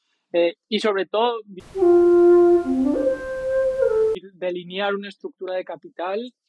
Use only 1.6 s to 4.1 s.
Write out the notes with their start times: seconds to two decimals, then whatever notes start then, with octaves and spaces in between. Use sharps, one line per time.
1.74 G4
1.81 F4
2.63 C4
2.74 C4
2.83 D4
2.94 C5
3.05 C5
3.81 A#4
3.86 A4